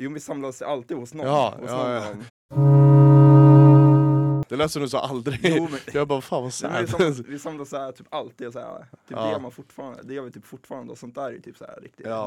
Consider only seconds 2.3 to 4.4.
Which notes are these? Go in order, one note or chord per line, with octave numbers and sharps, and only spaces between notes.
C#3 D#4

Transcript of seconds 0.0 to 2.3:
Jo vi samlades alltid hos någon, Ja, hos ja, någon ja.